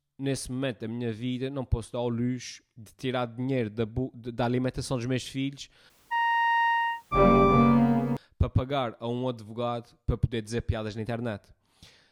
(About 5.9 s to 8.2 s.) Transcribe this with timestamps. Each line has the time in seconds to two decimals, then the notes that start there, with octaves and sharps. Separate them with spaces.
6.12 A#5
7.12 F#1 G3 A#3 D6
7.46 C#3 A#3 B3